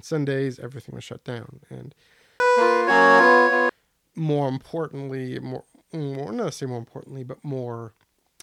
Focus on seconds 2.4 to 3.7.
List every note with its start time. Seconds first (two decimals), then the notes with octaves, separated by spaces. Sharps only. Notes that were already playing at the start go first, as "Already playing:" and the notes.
Already playing: B4
2.57 A#3 F4
2.87 F#3 A#3 C#4 F#4 C#5
3.18 B3 F4
3.50 B3 F4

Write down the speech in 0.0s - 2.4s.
Sundays, everything was shut down. And